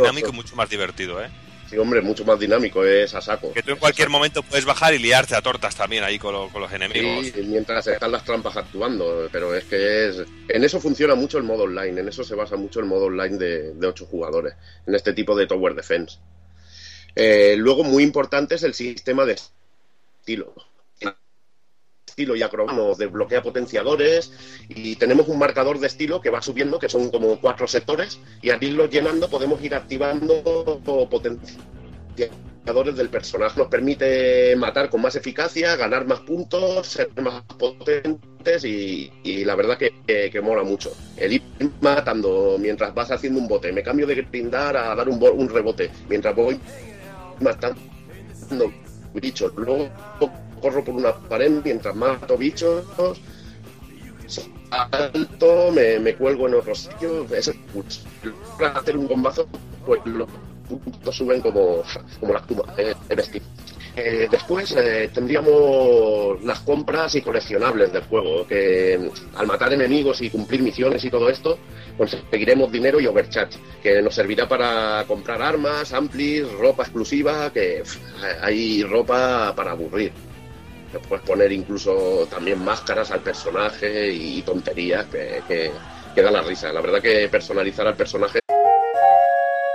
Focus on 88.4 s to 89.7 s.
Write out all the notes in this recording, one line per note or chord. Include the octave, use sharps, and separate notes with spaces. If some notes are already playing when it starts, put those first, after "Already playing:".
G#4 F5
A#4 G5
A#4
C#5 F5
G5
F5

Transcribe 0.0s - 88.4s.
dinámico no. y mucho más divertido, ¿eh? Sí, hombre, mucho más dinámico, es a saco. Que tú en cualquier momento puedes bajar y liarte a tortas también ahí con, lo- con los enemigos. Sí, mientras están las trampas actuando, pero es que es... En eso funciona mucho el modo online, en eso se basa mucho el modo online de, de 8 jugadores, en este tipo de Tower Defense. Eh, luego, muy importante es el sistema de estilo. Estilo y acrobacia nos desbloquea potenciadores y tenemos un marcador de estilo que va subiendo, que son como cuatro sectores, y al irlos llenando podemos ir activando potenciadores del personaje. Nos permite matar con más eficacia, ganar más puntos, ser más potentes y, la verdad que, que, mola mucho. El ir matando mientras vas haciendo un bote. Me cambio de grindar a dar un, un rebote. Mientras voy matando bichos. Luego corro por una pared mientras mato bichos. Salto, me, cuelgo en otro sitio. Es pues, para hacer un bombazo, pues los puntos suben como, como la espuma eh. Eh, después eh, tendríamos las compras y coleccionables del juego, que al matar enemigos y cumplir misiones y todo esto, conseguiremos dinero y overcharge, que nos servirá para comprar armas, amplis, ropa exclusiva, que hay ropa para aburrir. Puedes poner incluso también máscaras al personaje y tonterías que, que, da la risa. La verdad que personalizar al personaje